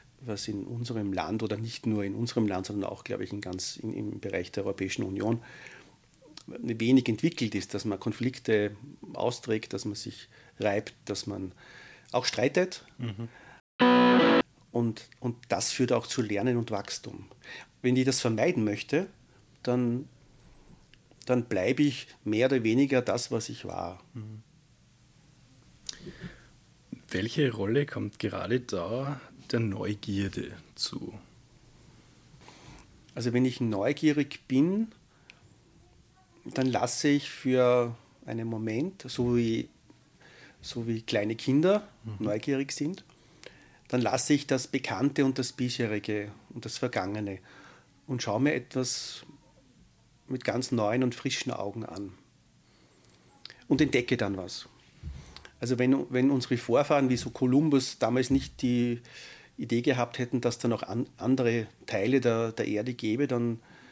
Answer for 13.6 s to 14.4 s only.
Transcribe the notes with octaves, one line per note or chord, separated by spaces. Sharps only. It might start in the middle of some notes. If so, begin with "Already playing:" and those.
F#3 B3 F#4 B4
A#3 C#4 E4 B4